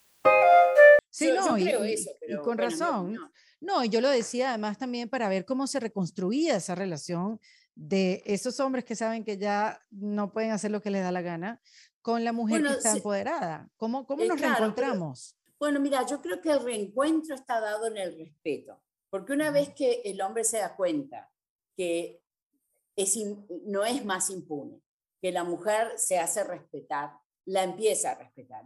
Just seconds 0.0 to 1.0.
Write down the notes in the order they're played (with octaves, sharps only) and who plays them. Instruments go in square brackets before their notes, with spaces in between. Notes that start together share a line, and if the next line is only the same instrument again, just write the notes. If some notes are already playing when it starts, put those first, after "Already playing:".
[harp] C5 D#5 [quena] G#5
[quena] F5
D5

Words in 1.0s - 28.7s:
Sí, no, y, eso, y, con razón. No. y yo lo decía además también para ver cómo se reconstruía esa relación de esos hombres que saben que ya no pueden hacer lo que les da la gana, con la mujer que está empoderada? ¿Cómo, cómo nos reencontramos? bueno, mira, yo creo que el reencuentro está dado en el respeto, porque una vez que el hombre se da cuenta que es, no es más impune, que la mujer se hace respetar, la empieza a respetar.